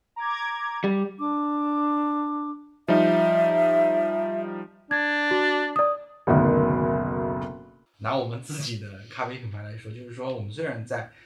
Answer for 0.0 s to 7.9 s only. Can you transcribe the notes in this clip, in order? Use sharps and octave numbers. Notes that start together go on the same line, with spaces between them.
A#5 D6 G#6
G3
D4 D6
F3 G3 D#4 E5
D4 G#6
F#4
D5 D#6
F#1 D2 B2 D#3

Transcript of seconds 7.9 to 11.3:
拿我们自己的咖啡品牌来说，就是说我们虽然在